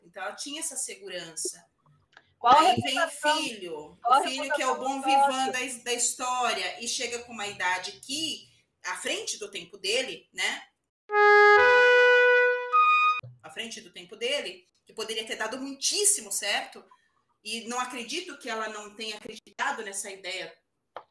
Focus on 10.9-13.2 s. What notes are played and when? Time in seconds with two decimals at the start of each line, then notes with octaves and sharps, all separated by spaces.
11.12 G#4
11.58 B4
12.74 D#6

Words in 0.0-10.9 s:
Então ela tinha essa segurança. Qual Aí vem o filho, o filho que é o bom vivan da, da história e chega com uma idade que à frente do tempo dele, né?